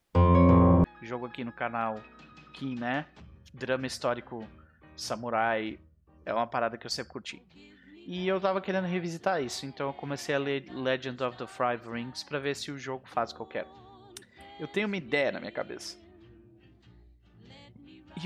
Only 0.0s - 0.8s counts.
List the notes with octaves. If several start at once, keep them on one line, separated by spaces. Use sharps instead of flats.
F2
C#5
A1